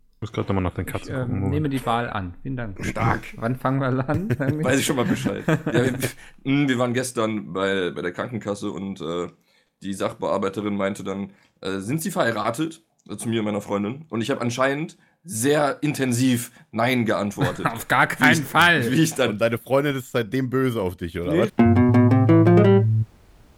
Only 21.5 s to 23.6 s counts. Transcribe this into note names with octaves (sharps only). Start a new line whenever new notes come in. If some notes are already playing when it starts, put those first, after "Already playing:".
A#2
G2
B2
A2
B2
C3
E3
F3
G#3
G3